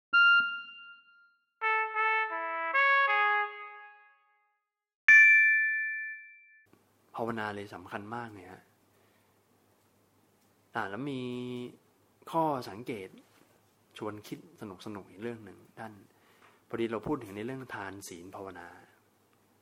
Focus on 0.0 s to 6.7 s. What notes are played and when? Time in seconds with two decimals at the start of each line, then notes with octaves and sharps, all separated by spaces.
0.14 F6
1.63 A4
1.95 A4
2.32 E4
2.74 C#5
3.08 G#4
5.08 A6 D7